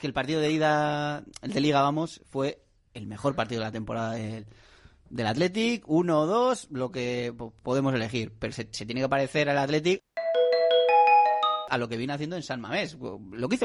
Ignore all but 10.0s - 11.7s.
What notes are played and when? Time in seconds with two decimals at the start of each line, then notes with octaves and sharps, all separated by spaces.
10.17 E5
10.35 B4
10.52 E5
10.71 B4
10.89 G#5
11.07 G#5
11.26 D#5
11.43 D#6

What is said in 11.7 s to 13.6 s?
a lo que viene haciendo en San Mamés. Lo que hizo